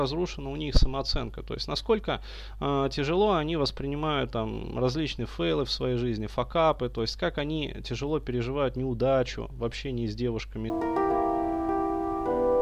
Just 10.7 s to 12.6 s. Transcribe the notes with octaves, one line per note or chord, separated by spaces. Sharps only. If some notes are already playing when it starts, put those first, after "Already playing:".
Already playing: A#3 C#4 E4
A#4
G4
A#3 E4
G4
G3 B3 D4 B4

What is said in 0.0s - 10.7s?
разрушена у них самооценка, то есть насколько э, тяжело они воспринимают там различные фейлы в своей жизни, факапы, то есть как они тяжело переживают неудачу в общении с девушками